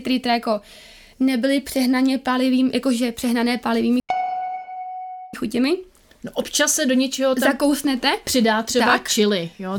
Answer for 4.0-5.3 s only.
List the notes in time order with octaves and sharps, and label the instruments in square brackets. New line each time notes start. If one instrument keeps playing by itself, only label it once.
[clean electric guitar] F#5